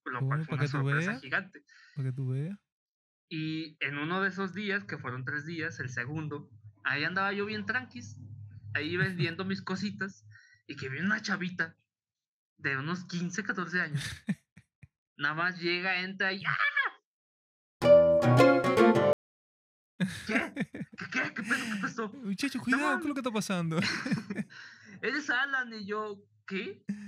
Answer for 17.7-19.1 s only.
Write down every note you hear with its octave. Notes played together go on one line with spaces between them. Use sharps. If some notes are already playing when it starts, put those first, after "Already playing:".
E2 G4 D5
B2 D#3 C#4
C#4 F4 C5
F#3 C4
A3 A#3 F4
G#2 D3 G3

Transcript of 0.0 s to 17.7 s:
Lo cual fue una sorpresa gigante. Para que tú veas. Y en uno de esos días, que fueron tres días, el segundo, ahí andaba yo bien tranquis, ahí vendiendo mis cositas, y que vi una chavita de unos 15, 14 años. Nada más llega, entra y ¡ah!